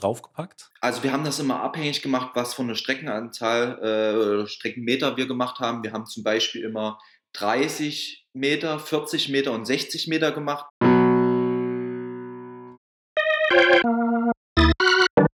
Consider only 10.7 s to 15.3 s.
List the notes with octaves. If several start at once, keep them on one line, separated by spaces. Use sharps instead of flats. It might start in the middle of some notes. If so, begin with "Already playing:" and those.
B2 F#3
D#5
F4 C5 C#5 G5
A#3
D#2 E4 D#6 A6
F#4 B5 F6 F#6
D#3 E3 G3 D4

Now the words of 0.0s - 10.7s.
draufgepackt? Also wir haben das immer abhängig gemacht, was von der Streckenanzahl, äh, Streckenmeter wir gemacht haben. Wir haben zum Beispiel immer 30 Meter, 40 Meter und 60 Meter gemacht.